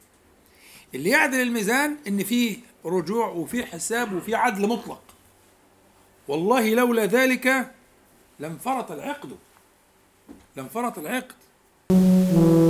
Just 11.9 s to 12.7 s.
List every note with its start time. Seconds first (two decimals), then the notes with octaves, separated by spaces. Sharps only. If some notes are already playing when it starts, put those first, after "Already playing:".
Already playing: F#3
12.31 E3